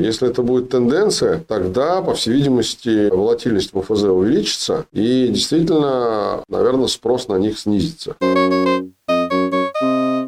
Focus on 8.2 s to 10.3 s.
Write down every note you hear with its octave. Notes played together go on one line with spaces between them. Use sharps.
F#2 C5
C#5
C#5
C5
F2 D#5
F#2 C#5
F#2 C#5
D#5
C3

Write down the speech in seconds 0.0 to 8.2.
Если это будет тенденция, тогда, по всей видимости, волатильность в ОФЗ увеличится, и действительно, наверное, спрос на них снизится.